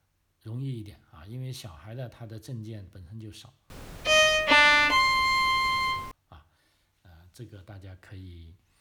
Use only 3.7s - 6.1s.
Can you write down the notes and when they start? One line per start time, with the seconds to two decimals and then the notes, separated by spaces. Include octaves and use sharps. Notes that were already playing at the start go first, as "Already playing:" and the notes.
4.06 D#5
4.48 D4
4.92 C6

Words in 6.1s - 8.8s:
啊，呃这个大家可以